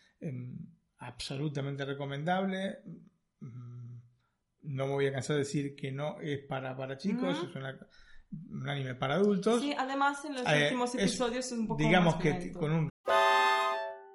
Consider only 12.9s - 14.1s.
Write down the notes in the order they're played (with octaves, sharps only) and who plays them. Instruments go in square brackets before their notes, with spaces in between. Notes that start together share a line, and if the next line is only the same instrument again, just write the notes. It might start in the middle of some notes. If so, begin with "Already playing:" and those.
[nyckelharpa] G4 A5 [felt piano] C#5 E5 F#6 [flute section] C6 D#6